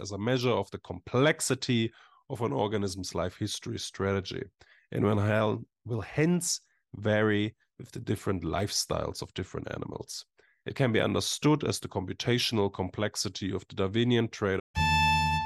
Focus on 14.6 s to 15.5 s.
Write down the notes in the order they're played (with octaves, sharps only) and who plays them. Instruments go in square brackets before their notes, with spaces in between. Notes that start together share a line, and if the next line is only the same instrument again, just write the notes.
[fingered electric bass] E2 D#3 A#3 [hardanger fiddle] A5